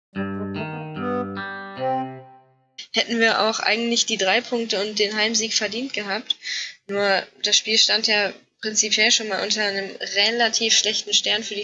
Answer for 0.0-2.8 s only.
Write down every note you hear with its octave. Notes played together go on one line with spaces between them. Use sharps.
G2 G3
G#3
D#3 A3
B3
A#3
G2 B3
G3
C3 C4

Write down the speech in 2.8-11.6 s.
hätten wir auch eigentlich die drei Punkte und den Heimsieg verdient gehabt. Nur das Spiel stand ja prinzipiell schon mal unter einem relativ schlechten Stern für die